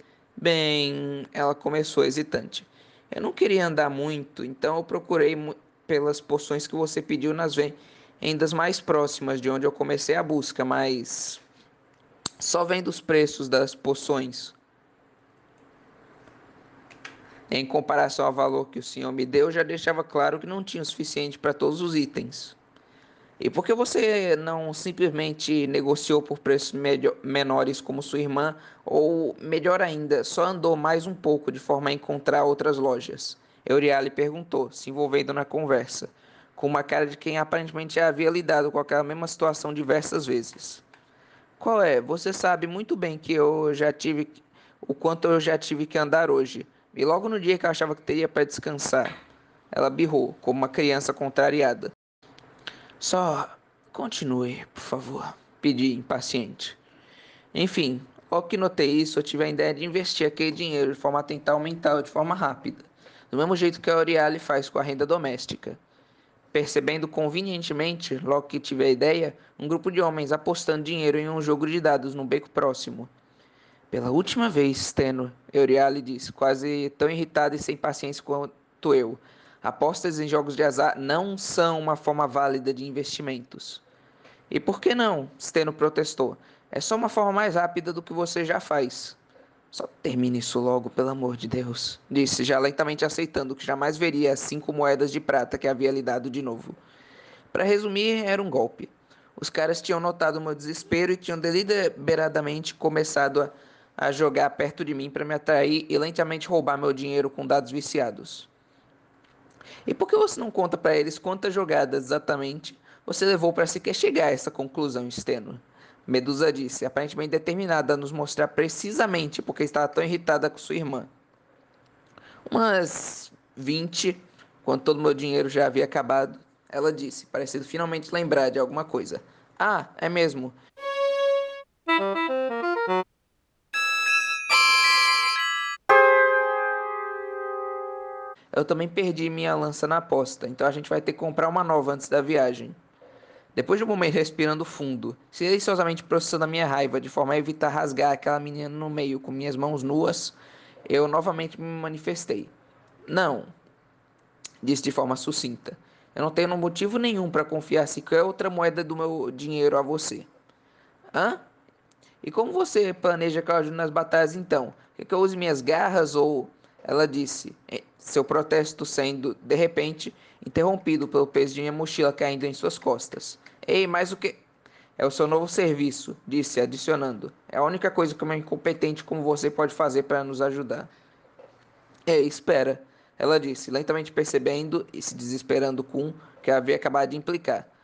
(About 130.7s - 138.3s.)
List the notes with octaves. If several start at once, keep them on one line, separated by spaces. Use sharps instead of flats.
C#5
E4
G3
E4
C4
A#3
F4
A#4
F#3
E6 G#6
G#6 D#7 E7
C6 D6 E6 D7 F#7
B6
G#6 B6 F#7
G4 G#4 C5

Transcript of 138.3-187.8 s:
Eu também perdi minha lança na aposta, então a gente vai ter que comprar uma nova antes da viagem. Depois de um momento respirando fundo, silenciosamente processando a minha raiva de forma a evitar rasgar aquela menina no meio com minhas mãos nuas, eu novamente me manifestei. Não, disse de forma sucinta. Eu não tenho motivo nenhum para confiar sequer outra moeda do meu dinheiro a você. Hã? E como você planeja que eu ajude nas batalhas então? Quer que eu use minhas garras ou. Ela disse, seu protesto sendo, de repente, interrompido pelo peso de minha mochila caindo em suas costas. Ei, mais o que. É o seu novo serviço, disse, adicionando. É a única coisa que uma incompetente como você pode fazer para nos ajudar. Ei, espera. Ela disse, lentamente percebendo e se desesperando com o que havia acabado de implicar.